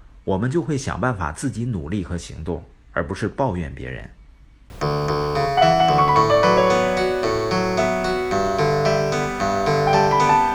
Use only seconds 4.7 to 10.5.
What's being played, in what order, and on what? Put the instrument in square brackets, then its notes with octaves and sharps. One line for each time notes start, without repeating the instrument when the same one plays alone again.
[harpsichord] D2
D2
C#3
[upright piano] F#5
[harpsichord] E3 [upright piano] E5
[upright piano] F#5
[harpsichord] D2
[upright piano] C#6
B5
[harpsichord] A2 [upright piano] C#6
[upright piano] D5
[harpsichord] F#3 [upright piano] B4
[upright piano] C#5
[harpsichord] B3
F#4
A2
F#3
[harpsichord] B3 [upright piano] E5
[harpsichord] F#4
G2
D3
[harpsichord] G3 [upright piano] E5
[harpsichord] B3
G2
D3
[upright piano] G5
[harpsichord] G3 [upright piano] A5
[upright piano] B5
[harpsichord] B3
[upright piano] A5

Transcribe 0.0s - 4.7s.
我们就会想办法自己努力和行动，而不是抱怨别人。